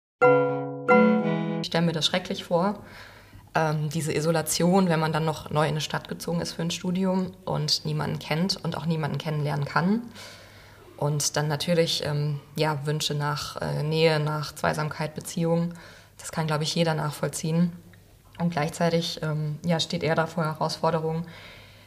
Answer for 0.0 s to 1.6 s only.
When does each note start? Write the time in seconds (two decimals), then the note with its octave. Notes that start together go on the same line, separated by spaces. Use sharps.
0.22 C#3 B4 F#5 B5
0.88 F#3 A3 B4 F#5 B5
1.22 E3 G#3